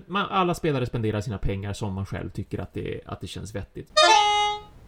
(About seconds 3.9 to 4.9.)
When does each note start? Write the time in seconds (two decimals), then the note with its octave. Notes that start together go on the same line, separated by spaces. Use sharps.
3.97 D#5
4.03 F4
4.08 A4
4.14 G#4